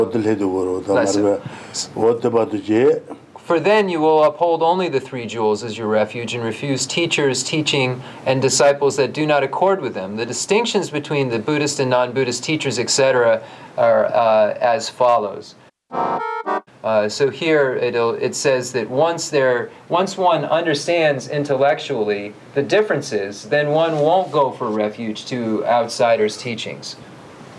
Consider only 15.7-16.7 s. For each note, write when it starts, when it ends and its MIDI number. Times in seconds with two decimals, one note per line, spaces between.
15.92 16.17 43
15.92 16.17 50
15.92 16.17 52
15.92 16.17 54
15.92 16.17 58
15.92 16.17 60
16.18 16.40 69
16.18 16.40 70
16.46 16.57 55
16.46 16.57 57
16.46 16.57 63
16.46 16.57 66
16.46 16.57 67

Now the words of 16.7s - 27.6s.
Uh, so here it says that once, there, once one understands intellectually the differences, then one won't go for refuge to outsiders' teachings.